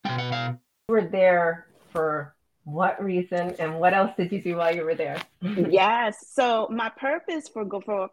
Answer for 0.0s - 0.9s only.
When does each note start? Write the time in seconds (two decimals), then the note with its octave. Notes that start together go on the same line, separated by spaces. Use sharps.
0.05 B2 G#3 G5
0.18 F#5
0.32 F5